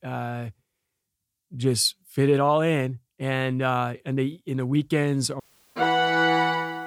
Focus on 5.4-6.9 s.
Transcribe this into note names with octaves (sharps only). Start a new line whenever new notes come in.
E3 F#5 B5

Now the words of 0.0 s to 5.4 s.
uh, just fit it all in. And uh, and the in the weekends are